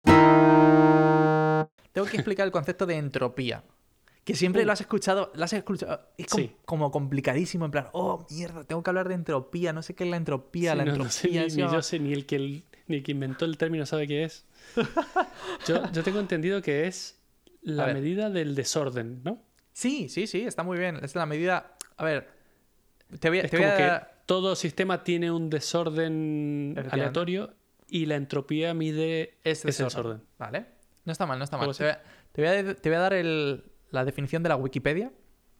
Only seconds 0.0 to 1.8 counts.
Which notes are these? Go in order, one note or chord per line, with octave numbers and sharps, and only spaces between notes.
D#3 D#4 E4 E5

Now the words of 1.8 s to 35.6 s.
Tengo que explicar el concepto de entropía. Que siempre Uh. lo has escuchado, lo has escuchado. Es com- Sí. como complicadísimo, en plan, oh, mierda, tengo que hablar de entropía, no sé qué es la entropía, sí, la no, entropía. no sé, ni, ni yo sé, ni el, que el, ni el que inventó el término sabe qué es. Yo, yo tengo entendido que es la medida del desorden, ¿no? Sí, sí, sí, está muy bien. Es la medida. A ver, te voy a. Es te voy como a- que todo sistema tiene un desorden aleatorio y la entropía mide es ese desorden. desorden. Vale. No está mal, no está mal. Te voy a, te voy a- te voy a dar el- la definición de la Wikipedia